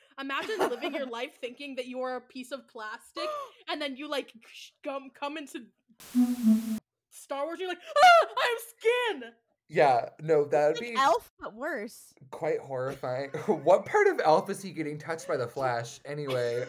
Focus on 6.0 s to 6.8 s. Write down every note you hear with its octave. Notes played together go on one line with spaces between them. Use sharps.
B3
A3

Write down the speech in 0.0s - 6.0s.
Imagine living your life thinking that you are a piece of plastic, and then you like sh- come come into